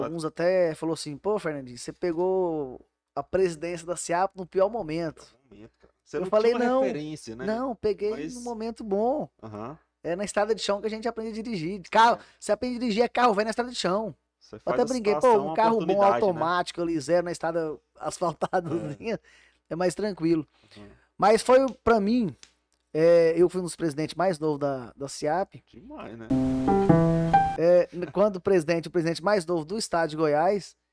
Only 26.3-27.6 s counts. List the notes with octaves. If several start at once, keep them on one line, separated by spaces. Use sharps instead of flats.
C3
G3
E3
G5